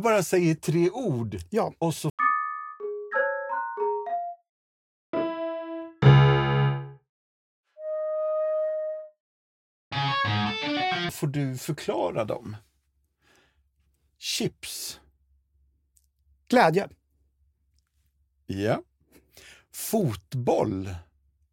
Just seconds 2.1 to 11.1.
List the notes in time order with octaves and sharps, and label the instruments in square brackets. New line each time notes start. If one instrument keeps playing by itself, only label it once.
[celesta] D6 D#6 A6 C#7
G#4
C5 C#5 A5 E6 G#6 A#6
A#5 C6 F#6
G#4 A#5
F5
[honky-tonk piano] E4
C#2
[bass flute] D#5
[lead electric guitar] C#3
C#5
G#2
A4
D4
F#4
F3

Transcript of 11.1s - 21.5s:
får du förklara dem. Chips. Glädje. Ja. Fotboll.